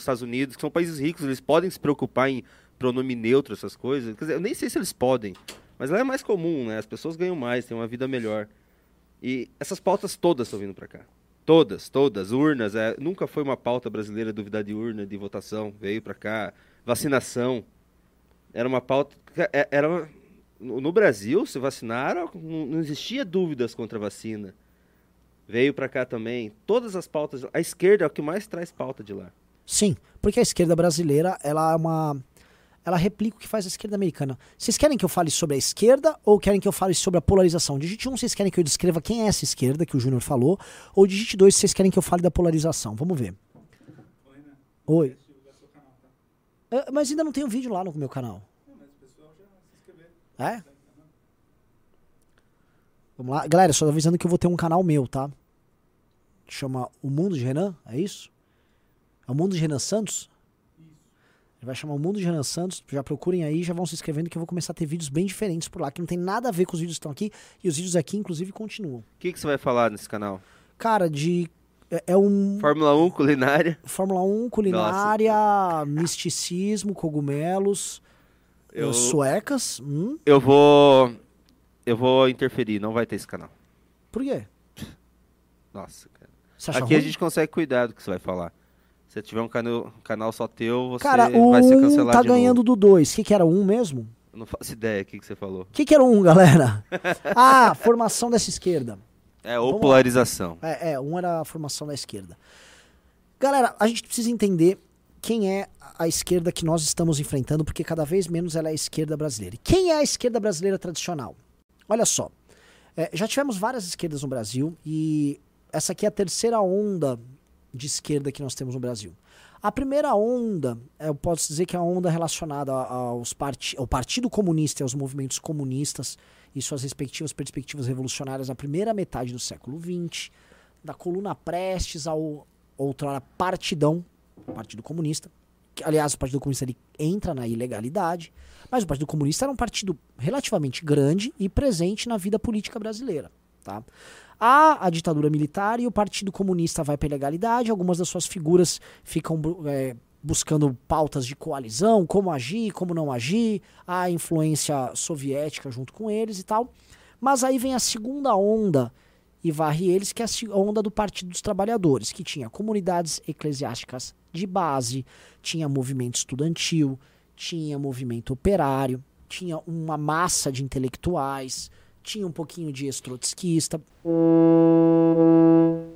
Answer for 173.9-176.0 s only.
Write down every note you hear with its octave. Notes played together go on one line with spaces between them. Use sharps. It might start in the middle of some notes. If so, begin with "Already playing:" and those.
E3
E3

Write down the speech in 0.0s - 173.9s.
Estados Unidos, que são países ricos, eles podem se preocupar em pronome neutro, essas coisas. Quer dizer, eu nem sei se eles podem, mas lá é mais comum, né? As pessoas ganham mais, têm uma vida melhor. E essas pautas todas estão vindo para cá. Todas, todas. Urnas, é, nunca foi uma pauta brasileira duvidar de urna, de votação, veio para cá. Vacinação. Era uma pauta. É, era, no Brasil, se vacinaram, não existia dúvidas contra a vacina veio para cá também. Todas as pautas. A esquerda é o que mais traz pauta de lá. Sim, porque a esquerda brasileira ela é uma ela replica o que faz a esquerda americana. Vocês querem que eu fale sobre a esquerda ou querem que eu fale sobre a polarização? Digite 1, um, vocês querem que eu descreva quem é essa esquerda que o Júnior falou, ou digite 2, vocês querem que eu fale da polarização. Vamos ver. Oi. Né? Uh, mas ainda não tem um vídeo lá no meu canal. Mas o pessoal já se inscreveu. É? Vamos lá. Galera, só avisando que eu vou ter um canal meu, tá? Chama O Mundo de Renan, é isso? É o Mundo de Renan Santos? Ele vai chamar o Mundo de Renan Santos. Já procurem aí, já vão se inscrevendo que eu vou começar a ter vídeos bem diferentes por lá, que não tem nada a ver com os vídeos que estão aqui. E os vídeos aqui, inclusive, continuam. O que, que você vai falar nesse canal? Cara, de. É, é um. Fórmula 1, culinária. Fórmula 1, culinária, Nossa. misticismo, cogumelos. Eu... Suecas. Hum. Eu vou. Eu vou interferir, não vai ter esse canal. Por quê? Nossa, cara. Aqui ruim? a gente consegue cuidar do que você vai falar. Se tiver um canal, canal só teu, você Cara, vai ser cancelado. Tá ganhando novo. do 2. O que, que era? Um mesmo? Eu não faço ideia o que, que você falou. O que, que era um, galera? ah, formação dessa esquerda. É, ou Vamos polarização. É, é, um era a formação da esquerda. Galera, a gente precisa entender quem é a esquerda que nós estamos enfrentando, porque cada vez menos ela é a esquerda brasileira. E quem é a esquerda brasileira tradicional? Olha só, é, já tivemos várias esquerdas no Brasil e essa aqui é a terceira onda de esquerda que nós temos no Brasil. A primeira onda, eu posso dizer que é a onda relacionada aos part... ao Partido Comunista e aos movimentos comunistas e suas respectivas perspectivas revolucionárias na primeira metade do século XX, da coluna Prestes ao outrora Partidão, Partido Comunista. Que, aliás, o Partido Comunista ele entra na ilegalidade, mas o Partido Comunista era um partido relativamente grande e presente na vida política brasileira. Tá? Há a ditadura militar e o Partido Comunista vai para a ilegalidade. Algumas das suas figuras ficam é, buscando pautas de coalizão, como agir, como não agir, a influência soviética junto com eles e tal. Mas aí vem a segunda onda e varre eles, que é a onda do Partido dos Trabalhadores, que tinha comunidades eclesiásticas de base, tinha movimento estudantil, tinha movimento operário, tinha uma massa de intelectuais, tinha um pouquinho de estrotskista.